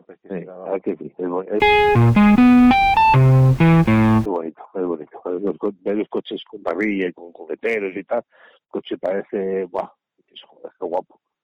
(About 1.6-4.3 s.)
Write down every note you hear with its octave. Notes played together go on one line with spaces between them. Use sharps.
G#4
A#2
G#3
B3
G5
A5
C3
E3
A2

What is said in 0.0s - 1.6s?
Sí, preciosidad. ah, que sí, es, bo- es